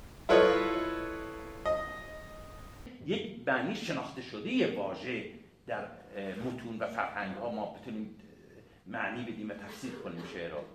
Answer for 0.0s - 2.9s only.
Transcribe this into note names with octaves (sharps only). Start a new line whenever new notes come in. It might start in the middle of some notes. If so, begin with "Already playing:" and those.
E4 F4 A4 B4 C#5 D#5
D#5